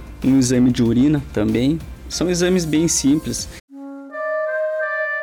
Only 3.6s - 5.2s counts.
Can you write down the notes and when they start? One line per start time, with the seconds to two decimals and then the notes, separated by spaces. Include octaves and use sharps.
3.70 C#4
4.12 D5 D#5
4.47 C5
4.82 D5